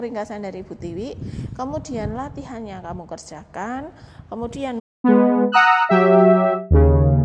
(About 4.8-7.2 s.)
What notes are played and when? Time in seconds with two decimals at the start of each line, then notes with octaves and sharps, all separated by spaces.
5.04 G#3 B3
5.52 F#5 A#5 D#6 E6 F#6
5.89 F#3 G4 E5
6.71 D#2 C#3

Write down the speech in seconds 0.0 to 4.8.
ringkasan dari Bu Tiwi, kemudian latihannya kamu kerjakan, kemudian